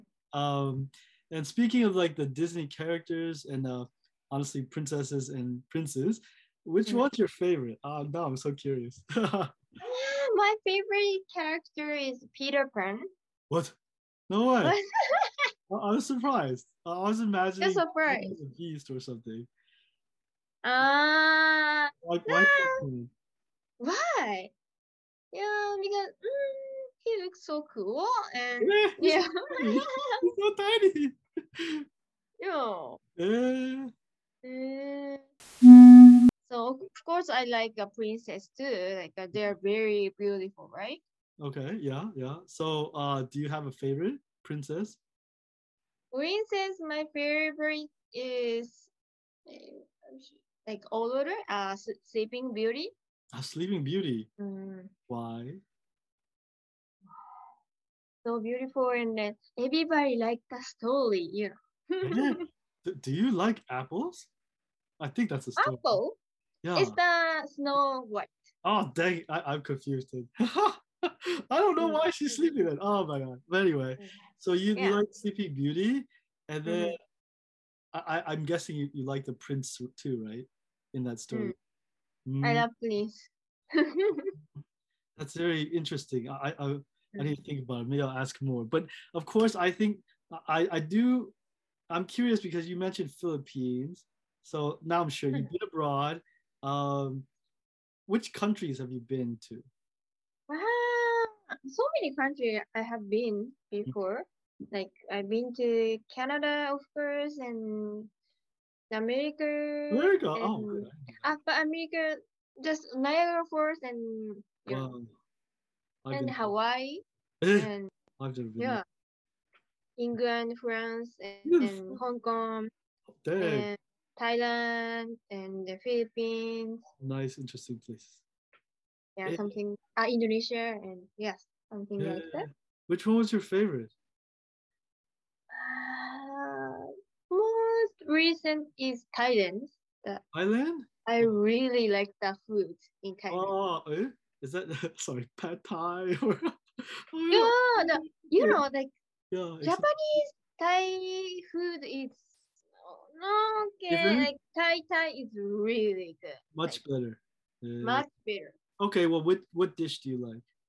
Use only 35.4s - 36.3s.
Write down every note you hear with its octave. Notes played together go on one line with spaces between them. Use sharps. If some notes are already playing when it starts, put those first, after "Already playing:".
B3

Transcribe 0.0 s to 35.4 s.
Mhm. Um, and speaking of like the Disney characters and uh, honestly princesses and princes, which Mhm. one's your favorite? Uh, now I'm so curious. Ah, my favorite character is Peter Pan what? No way. I I was surprised. I was imagining Just surprised. And Beast or something. ah Like why? Ah. Why yeah because mm, he looks so cool and yeah so tiny. He's so tiny. yeah Eh, Mm,